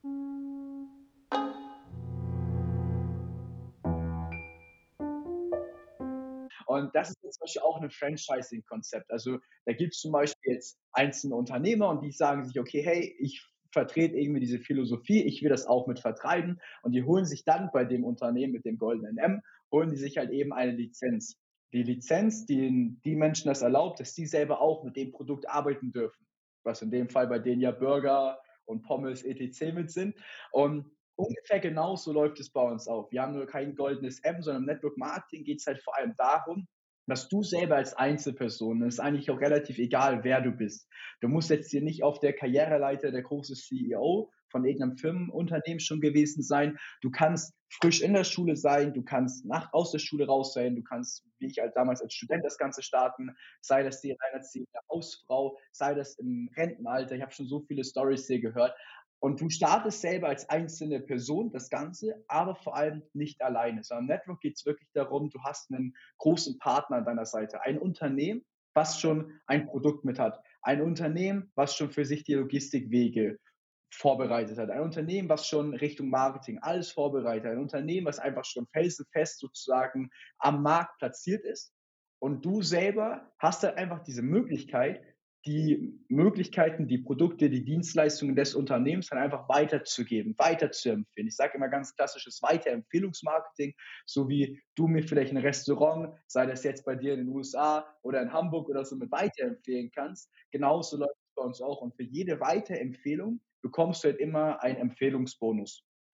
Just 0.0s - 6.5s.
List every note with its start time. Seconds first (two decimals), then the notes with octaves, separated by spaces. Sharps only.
0.04 C#4
1.32 A3 C4 C#4 G#4
1.88 F2 B2
3.85 E2
4.32 D7
5.00 D4
5.25 F4
5.52 D5
6.00 C4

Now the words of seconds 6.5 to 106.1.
Und das ist jetzt zum Beispiel auch ein Franchising-Konzept. Also da gibt es zum Beispiel jetzt einzelne Unternehmer und die sagen sich, okay, hey, ich vertrete irgendwie diese Philosophie, ich will das auch mit vertreiben und die holen sich dann bei dem Unternehmen mit dem goldenen M, holen die sich halt eben eine Lizenz. Die Lizenz, die die Menschen das erlaubt, dass die selber auch mit dem Produkt arbeiten dürfen. Was in dem Fall bei denen ja Burger und Pommes etc. mit sind. Und ungefähr genauso läuft es bei uns auch. Wir haben nur kein goldenes M, sondern im Network Marketing geht es halt vor allem darum, dass du selber als Einzelperson, es ist eigentlich auch relativ egal, wer du bist. Du musst jetzt hier nicht auf der Karriereleiter der große CEO von irgendeinem Firmenunternehmen schon gewesen sein. Du kannst frisch in der Schule sein, du kannst nach, aus der Schule raus sein, du kannst, wie ich halt damals als Student das Ganze starten, sei das die alleinerziehende Hausfrau, sei das im Rentenalter. Ich habe schon so viele Stories hier gehört. Und du startest selber als einzelne Person das Ganze, aber vor allem nicht alleine. Sondern im Network geht es wirklich darum, du hast einen großen Partner an deiner Seite. Ein Unternehmen, was schon ein Produkt mit hat. Ein Unternehmen, was schon für sich die Logistikwege vorbereitet hat. Ein Unternehmen, was schon Richtung Marketing alles vorbereitet hat. Ein Unternehmen, was einfach schon felsenfest sozusagen am Markt platziert ist. Und du selber hast halt einfach diese Möglichkeit, die Möglichkeiten, die Produkte, die Dienstleistungen des Unternehmens dann einfach weiterzugeben, weiterzuempfehlen. Ich sage immer ganz klassisches Weiterempfehlungsmarketing, so wie du mir vielleicht ein Restaurant, sei das jetzt bei dir in den USA oder in Hamburg oder so, mit weiterempfehlen kannst. Genauso läuft es bei uns auch. Und für jede Weiterempfehlung bekommst du halt immer einen Empfehlungsbonus.